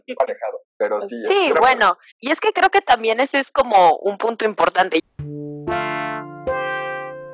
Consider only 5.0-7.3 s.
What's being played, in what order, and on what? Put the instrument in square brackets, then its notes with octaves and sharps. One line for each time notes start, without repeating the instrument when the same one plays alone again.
[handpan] D3
[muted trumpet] A3 [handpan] F4 F5
[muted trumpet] G4 [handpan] C5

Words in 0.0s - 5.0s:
alejado. Pero sí. Sí, bueno, y es que creo que también ese es como un punto importante.